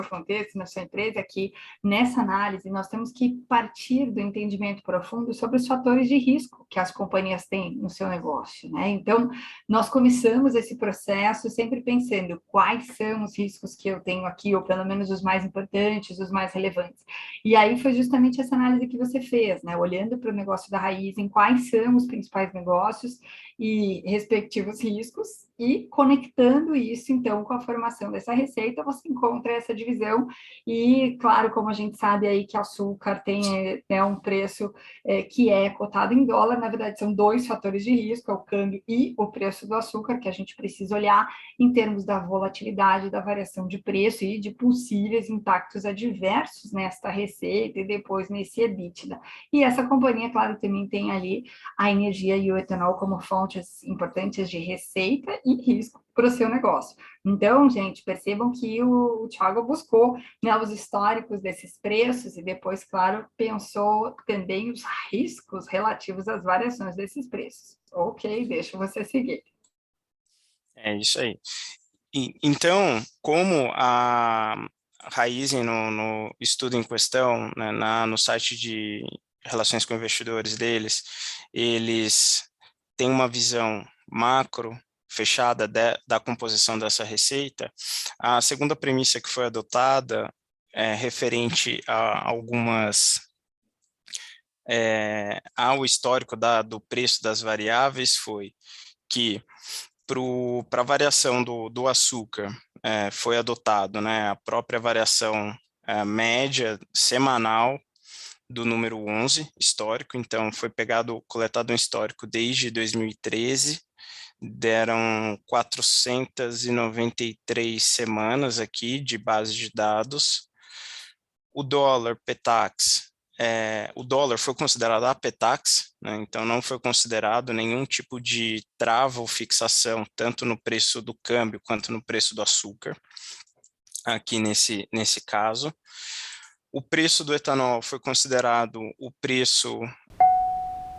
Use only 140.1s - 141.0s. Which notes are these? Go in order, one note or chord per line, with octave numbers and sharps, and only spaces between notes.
F#5